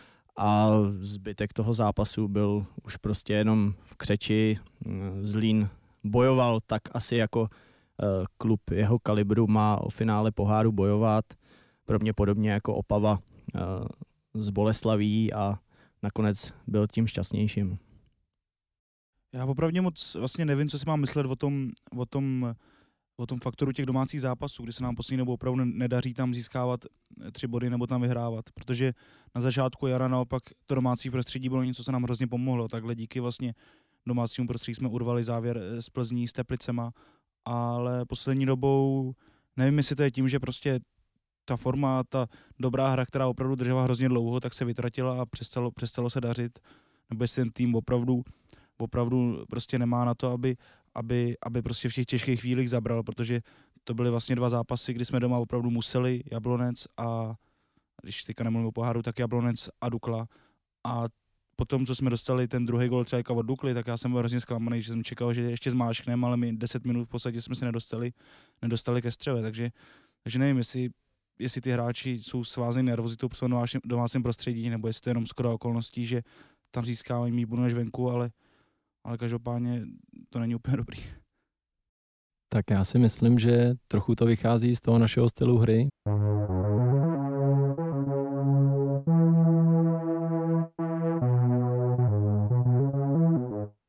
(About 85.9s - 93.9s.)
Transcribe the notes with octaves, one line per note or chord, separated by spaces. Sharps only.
G#2
F#2
G#2
B2
C#3
E3
C#3
E3
C#3
C#3
E3
E3
B2
B2
G#2
B2
B2
C#3
C#3
E3
B2
G#2